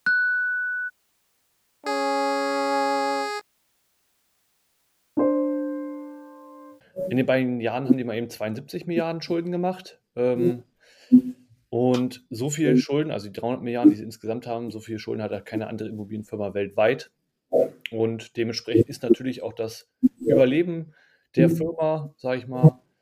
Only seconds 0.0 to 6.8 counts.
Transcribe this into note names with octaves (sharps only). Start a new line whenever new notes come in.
F#6
C#4 G#4
D4 C5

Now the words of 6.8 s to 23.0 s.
In den beiden Jahren haben die mal eben 72 Milliarden Schulden gemacht. Ähm, Und so viel Schulden, also die 300 Milliarden, die sie insgesamt haben, so viel Schulden hat halt keine andere Immobilienfirma weltweit. Und dementsprechend ist natürlich auch das Überleben der Firma, sage ich mal,